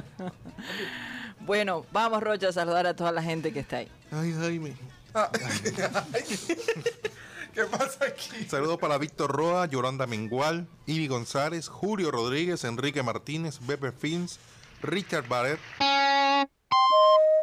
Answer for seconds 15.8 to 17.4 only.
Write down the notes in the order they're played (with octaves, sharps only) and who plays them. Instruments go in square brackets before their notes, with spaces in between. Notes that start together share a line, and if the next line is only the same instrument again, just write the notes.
[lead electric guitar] C#4
[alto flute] G5 [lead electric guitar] C6
[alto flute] D#5